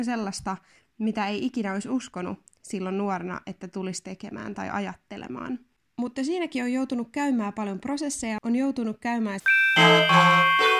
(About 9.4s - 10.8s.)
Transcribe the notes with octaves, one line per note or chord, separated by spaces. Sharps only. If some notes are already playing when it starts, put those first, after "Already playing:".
G6 D7 E7
E3 A3 D#4 C7 F#7 G7
E3 F3 C#6
F#4 A4 B4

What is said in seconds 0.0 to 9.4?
sellaista, mitä ei ikinä olisi uskonut silloin nuorena, että tulisi tekemään tai ajattelemaan. Mutta siinäkin on joutunut käymään paljon prosesseja, on joutunut käymään